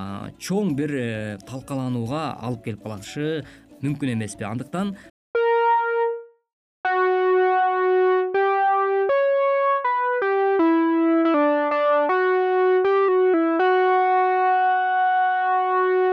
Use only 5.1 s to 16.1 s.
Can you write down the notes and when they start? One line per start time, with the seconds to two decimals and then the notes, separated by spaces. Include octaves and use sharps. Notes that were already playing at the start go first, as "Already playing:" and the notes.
5.35 A#4
6.85 F#4
8.34 G4
9.09 C#5
9.84 B4
10.22 G4
10.59 E4
11.25 E4
11.34 D4
11.71 D4
12.09 F#4
12.84 G4
13.08 F#4
13.34 E4
13.59 F#4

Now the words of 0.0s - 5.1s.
чоң бир талкаланууга алып келип калышы мүмкүн эмеспи. Андыктан